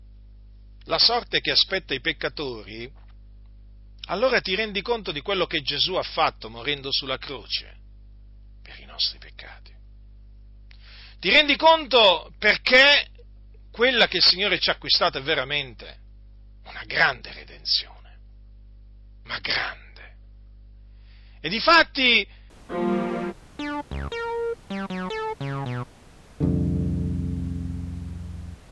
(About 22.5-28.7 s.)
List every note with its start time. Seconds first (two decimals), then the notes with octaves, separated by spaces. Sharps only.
22.69 F3 G3 A#3
23.59 D4
23.91 C#2
24.12 A#4
24.70 G3
24.90 F#3
25.10 A4
25.41 C#3
25.66 B2
26.40 C2 F2 D3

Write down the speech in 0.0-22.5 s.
la sorte che aspetta i peccatori, allora ti rendi conto di quello che Gesù ha fatto morendo sulla croce per i nostri peccati. Ti rendi conto perché quella che il Signore ci ha acquistato è veramente una grande redenzione, ma grande. E di fatti